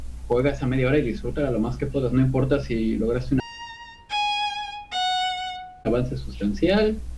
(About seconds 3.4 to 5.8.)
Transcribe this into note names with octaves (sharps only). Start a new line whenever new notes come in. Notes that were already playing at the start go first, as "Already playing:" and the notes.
Already playing: A#5
G#5
F#5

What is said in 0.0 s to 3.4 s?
juega esa media hora y disfruta lo más que puedas, no importa si lograste un